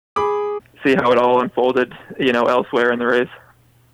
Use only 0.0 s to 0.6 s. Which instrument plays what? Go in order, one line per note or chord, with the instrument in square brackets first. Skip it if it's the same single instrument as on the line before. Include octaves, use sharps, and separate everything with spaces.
[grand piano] G#4 [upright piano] B5 D6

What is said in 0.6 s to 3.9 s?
see how it all unfolded, you know, elsewhere in the race.